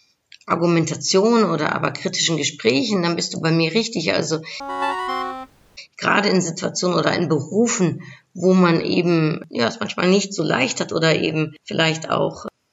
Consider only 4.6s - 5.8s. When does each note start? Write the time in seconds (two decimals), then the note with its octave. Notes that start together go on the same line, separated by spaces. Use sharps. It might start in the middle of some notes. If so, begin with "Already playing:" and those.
Already playing: C#4
4.68 F#4 B5
4.82 A5
4.88 F#4 A#5
4.98 B5
5.08 C4 C6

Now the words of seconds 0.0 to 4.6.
Argumentation oder aber kritischen Gesprächen, dann bist du bei mir richtig. Also